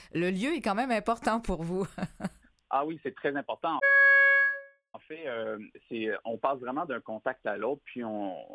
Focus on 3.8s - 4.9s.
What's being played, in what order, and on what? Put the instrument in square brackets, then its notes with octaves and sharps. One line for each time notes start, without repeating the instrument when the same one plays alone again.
[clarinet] C#5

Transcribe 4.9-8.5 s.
En fait, euh, c'est on passe vraiment d'un contact à l'autre, puis on,